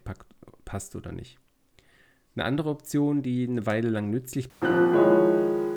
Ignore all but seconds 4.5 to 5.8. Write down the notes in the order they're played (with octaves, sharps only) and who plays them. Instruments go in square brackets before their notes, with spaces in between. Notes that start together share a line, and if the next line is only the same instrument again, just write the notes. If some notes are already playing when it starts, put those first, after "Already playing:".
[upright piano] D#1 F3 C4 F#6
D#3 F3 G#3 E4 C#5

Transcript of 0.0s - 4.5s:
packt, passt oder nicht. Eine andere Option, die eine Weile lang nützlich